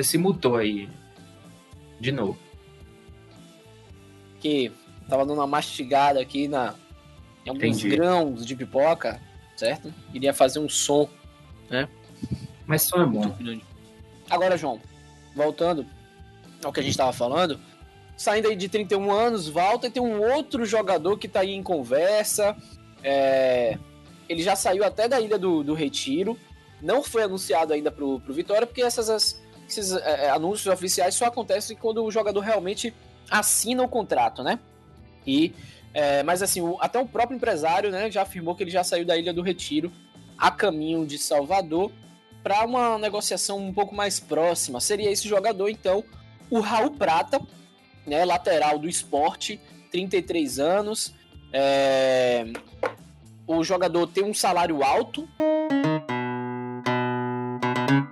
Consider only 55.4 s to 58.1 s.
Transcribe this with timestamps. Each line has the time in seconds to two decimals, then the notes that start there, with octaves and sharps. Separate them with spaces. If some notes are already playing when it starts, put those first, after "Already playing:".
Already playing: D#4
55.70 C#4
55.84 D#3
56.09 B2
56.86 B2
57.62 B2
57.76 B2
57.88 C#3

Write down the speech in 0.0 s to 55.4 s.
se mutou aí. De novo. Que tava dando uma mastigada aqui na, em alguns Entendi. grãos de pipoca, certo? Iria fazer um som, né? Mas som é bom. Agora, João, voltando ao que a gente estava falando, saindo aí de 31 anos, volta e tem um outro jogador que está aí em conversa. É... Ele já saiu até da Ilha do, do Retiro, não foi anunciado ainda pro, pro Vitória, porque essas, as, esses é, é, anúncios oficiais só acontecem quando o jogador realmente assina o contrato, né? E, é, mas assim, o, até o próprio empresário né, já afirmou que ele já saiu da Ilha do Retiro a caminho de Salvador para uma negociação um pouco mais próxima. Seria esse jogador, então, o Raul Prata, né, lateral do esporte, 33 anos. É... O jogador tem um salário alto,